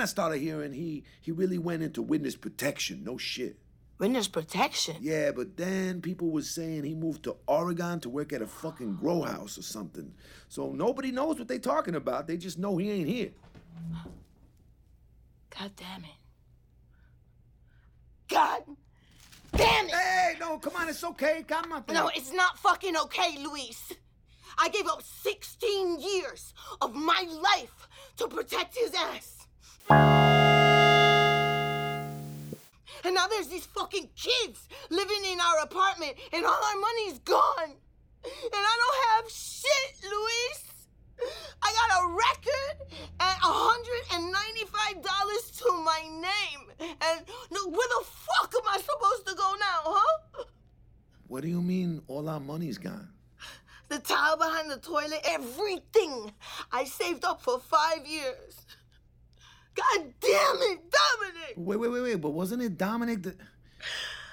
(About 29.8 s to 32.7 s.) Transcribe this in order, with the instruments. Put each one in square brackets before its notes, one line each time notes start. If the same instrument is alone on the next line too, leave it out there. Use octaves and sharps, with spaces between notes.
[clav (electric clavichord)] D2 G#5 [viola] G#4 F5